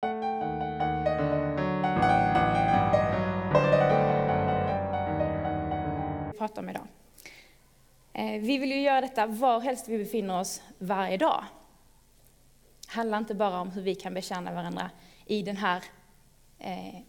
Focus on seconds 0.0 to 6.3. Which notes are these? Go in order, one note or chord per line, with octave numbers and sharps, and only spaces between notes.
A3 F#5
G5
D#2 F#5
F#5
D#2 F#5
D#5
D3
D#5
F#3
F#5
A1
F#5
G5
A1 F#5
G5
G5
G2 F#5
D#5
F#3
G1 C5
D5
D#5
F#5
A3 G5
F#5
F#2 F#5
F#5
G3 G5
F#5
D#2
D#5
D#2 F#5
F#5
D3
G5